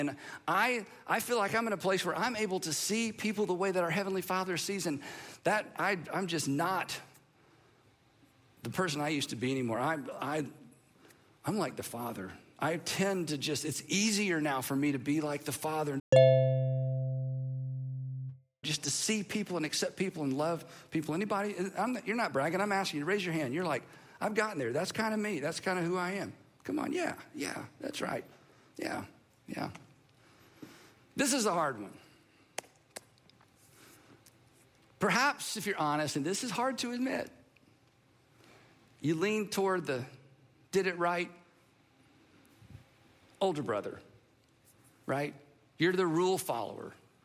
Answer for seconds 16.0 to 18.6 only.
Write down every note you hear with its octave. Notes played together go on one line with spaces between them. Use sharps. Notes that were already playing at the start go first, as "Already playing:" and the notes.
C3 C5 E5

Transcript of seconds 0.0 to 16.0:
And I, I feel like I'm in a place where I'm able to see people the way that our Heavenly Father sees. And that, I, I'm just not the person I used to be anymore. I, I, I'm like the Father. I tend to just, it's easier now for me to be like the Father and